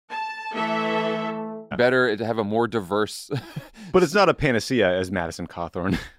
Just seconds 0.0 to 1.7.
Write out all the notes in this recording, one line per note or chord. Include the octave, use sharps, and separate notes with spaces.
A5
E3 A3 A4 E5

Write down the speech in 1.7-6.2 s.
do better to have a more diverse. But it's not a panacea, as Madison Cawthorn